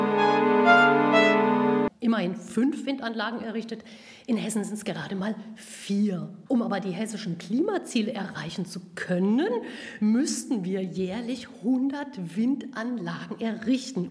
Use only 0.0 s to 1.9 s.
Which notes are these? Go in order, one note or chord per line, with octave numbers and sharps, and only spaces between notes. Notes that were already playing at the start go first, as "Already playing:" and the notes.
Already playing: D3 G#3 B3 D4
G#5
F5
E5